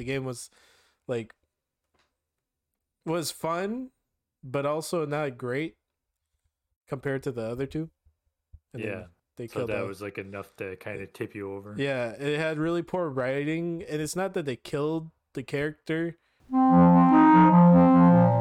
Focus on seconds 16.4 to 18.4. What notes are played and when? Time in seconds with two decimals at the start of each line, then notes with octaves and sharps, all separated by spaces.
16.52 C4
16.71 F3
16.91 C4
17.11 D#4
17.31 F3
17.51 F3
17.72 C4
17.90 F3
18.10 A#2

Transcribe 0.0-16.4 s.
game was like was fun but also not great compared to the other two. And yeah. they So killed that off. was like enough to kind of tip you over. Yeah, it had really poor writing, and it's not that they killed the character